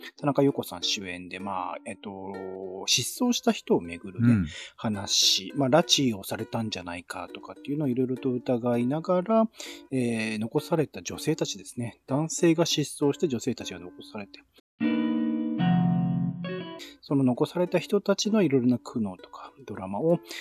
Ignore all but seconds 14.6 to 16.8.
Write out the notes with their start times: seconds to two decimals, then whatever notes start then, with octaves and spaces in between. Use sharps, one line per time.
14.81 A#3 D4 D#4 G4 A#4 B4
15.58 D2 C3 F3 E5 F#5 A#5
16.44 F#4 C#5
16.60 E4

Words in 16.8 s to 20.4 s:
その残された人たちのいろいろな苦悩とかドラマを